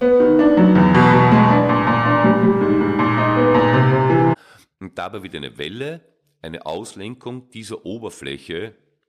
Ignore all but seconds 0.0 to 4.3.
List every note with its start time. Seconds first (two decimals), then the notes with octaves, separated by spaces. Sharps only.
0.01 B3
0.20 D#3
0.39 D4
0.57 F#3
0.75 E2
0.94 B2
1.12 B2
1.32 G#3
1.50 D4
1.69 A#2
1.87 A#2
2.05 D4
2.24 G3
2.43 G3
2.61 G#2
2.81 G#2
2.99 A#2
3.17 D#4
3.36 B3
3.54 A#2
3.73 C3
3.92 C3
4.10 E3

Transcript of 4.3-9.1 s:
Und dabei wird eine Welle, eine Auslenkung dieser Oberfläche